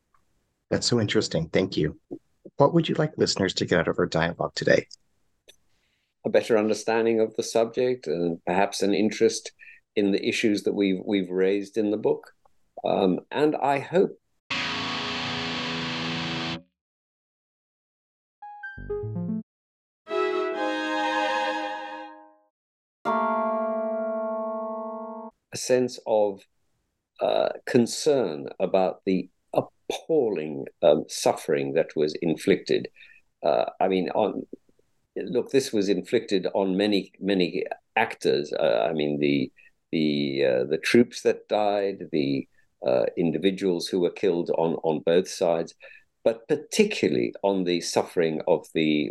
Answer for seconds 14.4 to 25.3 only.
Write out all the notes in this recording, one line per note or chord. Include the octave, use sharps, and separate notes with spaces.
E2 C#3
G#5
G6
G1
G#4
A2
F3
A3
E4 F#4 G#4 E5
D#4 C5 G#5 A#5
A3 A#3 F5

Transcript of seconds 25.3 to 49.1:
a sense of uh, concern about the appalling um, suffering that was inflicted. Uh, I mean, on look, this was inflicted on many many actors. Uh, I mean, the the uh, the troops that died, the uh, individuals who were killed on on both sides, but particularly on the suffering of the